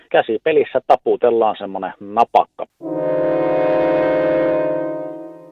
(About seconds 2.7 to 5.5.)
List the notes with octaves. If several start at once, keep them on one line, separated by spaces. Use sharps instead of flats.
D3 E3 D#4 E4 F#4 C5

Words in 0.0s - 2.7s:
käsi pelissä taputellaan semmoinen napakka